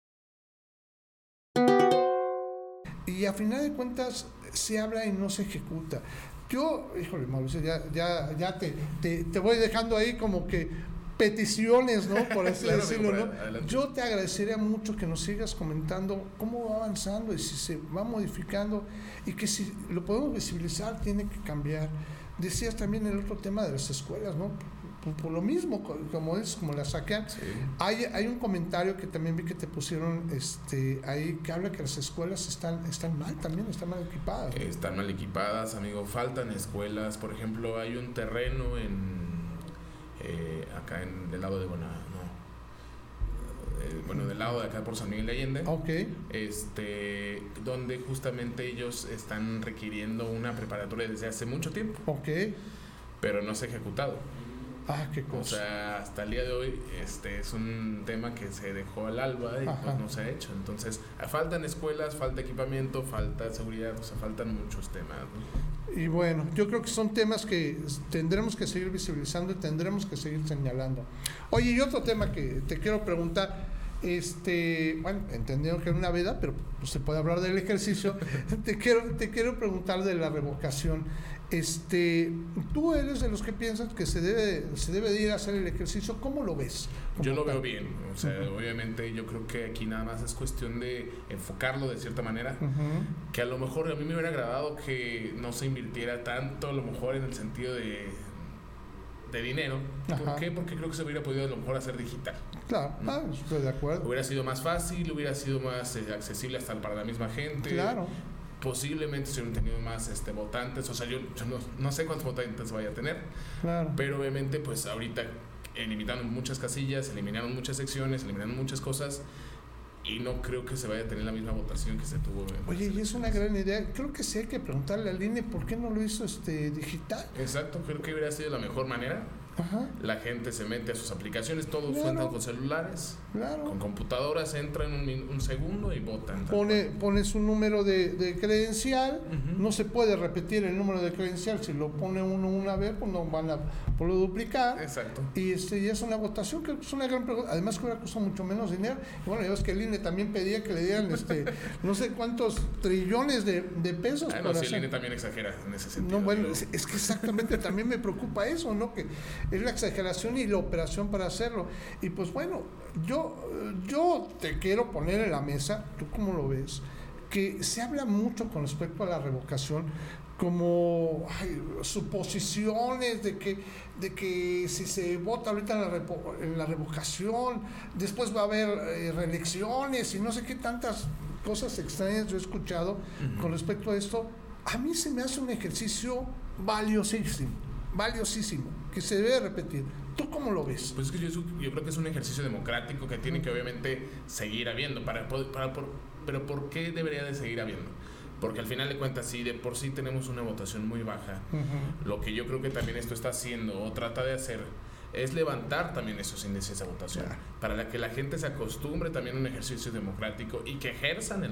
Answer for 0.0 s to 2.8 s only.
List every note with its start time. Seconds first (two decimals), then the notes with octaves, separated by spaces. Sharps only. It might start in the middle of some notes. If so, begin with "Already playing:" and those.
1.56 B3
1.68 G4
1.79 F#4
1.91 C5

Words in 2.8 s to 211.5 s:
Y a final de cuentas se habla y no se ejecuta. Yo, híjole, Mauricio, ya, ya, ya te, te, te voy dejando ahí como que peticiones, ¿no? Por así claro, decirlo, ¿no? Yo te agradecería mucho que nos sigas comentando cómo va avanzando y si se va modificando y que si lo podemos visibilizar tiene que cambiar. Decías también el otro tema de las escuelas, ¿no? Por, por lo mismo, como es, como la saquean. Sí. Hay, hay un comentario que también vi que te pusieron este, ahí que habla que las escuelas están, están mal también, están mal equipadas. Están mal equipadas, amigo. Faltan escuelas. Por ejemplo, hay un terreno en eh, acá en el lado de Bona, no, bueno, del lado de acá por San Miguel de Allende. Ok. Este, donde justamente ellos están requiriendo una preparatoria desde hace mucho tiempo. Ok. Pero no se ha ejecutado. Ah, qué cosa. O sea, hasta el día de hoy este es un tema que se dejó al alba y pues no se ha hecho. Entonces, faltan escuelas, falta equipamiento, falta seguridad, o sea, faltan muchos temas. Y bueno, yo creo que son temas que tendremos que seguir visibilizando y tendremos que seguir señalando. Oye, y otro tema que te quiero preguntar, este, bueno, entendiendo que es una veda, pero se puede hablar del ejercicio. te quiero, te quiero preguntar de la revocación. Este, tú eres de los que piensas que se debe, se debe de ir a hacer el ejercicio. ¿Cómo lo ves? Yo lo veo bien. O sea, obviamente yo creo que aquí nada más es cuestión de enfocarlo de cierta manera. Que a lo mejor a mí me hubiera agradado que no se invirtiera tanto, a lo mejor en el sentido de de dinero. ¿Por qué? Porque creo que se hubiera podido a lo mejor hacer digital. Claro, ah, estoy de acuerdo. Hubiera sido más fácil, hubiera sido más eh, accesible hasta para la misma gente. Claro. Posiblemente se hubieran tenido más este, votantes, o sea, yo, no, sé cuántos votantes vaya a tener, claro. pero obviamente pues ahorita eliminaron muchas casillas, eliminaron muchas secciones, eliminaron muchas cosas y no creo que se vaya a tener la misma votación que se tuvo. Oye, y es una gran idea. Creo que sí hay que preguntarle al INE por qué no lo hizo este digital. Exacto, creo que hubiera sido la mejor manera. La gente se mete a sus aplicaciones, todos cuentan con celulares, con computadoras, entran un, un segundo y votan. Pone, pone su número de, credencial, no se puede repetir el número de credencial, si lo pone uno una vez, pues no van a poderlo duplicar. Exacto. Y este, es una votación que es una gran pregunta, además que hubiera costado mucho menos dinero. Y bueno, ya que el INE también pedía que le dieran este, no sé cuántos trillones de, pesos. Ah, no, si el INE también exagera en ese sentido. No, bueno, es, es, que exactamente también me preocupa eso, ¿no? Que es la exageración y la operación para hacerlo. Y pues bueno, yo, yo te quiero poner en la mesa, tú cómo lo ves, que se habla mucho con respecto a la revocación, como suposiciones de que, de que si se vota ahorita en la, revocación, después va a haber eh, reelecciones y no sé qué tantas cosas extrañas yo he escuchado con respecto a esto. A mí se me hace un ejercicio valiosísimo valiosísimo, que se debe repetir. ¿Tú cómo lo ves? Pues es que yo, yo, creo que es un ejercicio democrático que tiene que obviamente seguir habiendo. Para, para, pero ¿por qué debería de seguir habiendo? Porque al final de cuentas, si de por sí tenemos una votación muy baja, lo que yo creo que también esto está haciendo o trata de hacer es levantar también esos índices de votación, para que la gente se acostumbre también a un ejercicio democrático y que ejerzan el